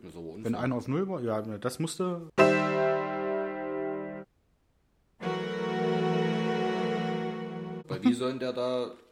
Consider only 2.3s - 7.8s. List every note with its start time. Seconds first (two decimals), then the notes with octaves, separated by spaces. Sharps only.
2.38 D#3 G3 C5 E5 E7
5.21 E3 F#3 A3 F#4 A#4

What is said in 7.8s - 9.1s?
Weil wie soll denn der da